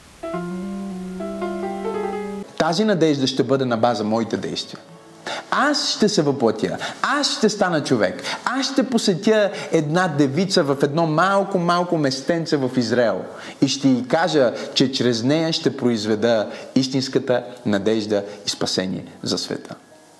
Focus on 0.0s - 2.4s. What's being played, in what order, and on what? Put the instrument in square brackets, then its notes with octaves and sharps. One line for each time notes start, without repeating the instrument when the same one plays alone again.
[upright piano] E4
[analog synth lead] F3 [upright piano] F4
[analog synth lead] F#3
G3
F#3
[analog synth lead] G3 [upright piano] E4
[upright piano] F4
G4
A4
G#4
G4
G#4